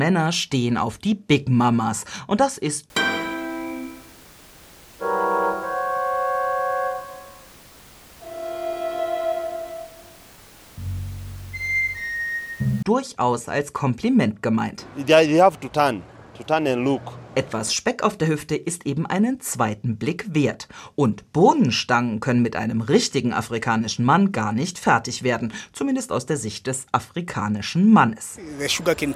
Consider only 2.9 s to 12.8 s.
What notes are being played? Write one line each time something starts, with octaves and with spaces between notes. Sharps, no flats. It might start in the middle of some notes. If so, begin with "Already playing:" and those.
C4 E4 G5
F#3 G3 E4 A#4 B4 C#5
C5 C#5 F#5
F4 E5
F#1
C7
A#6
C3 G3 G#3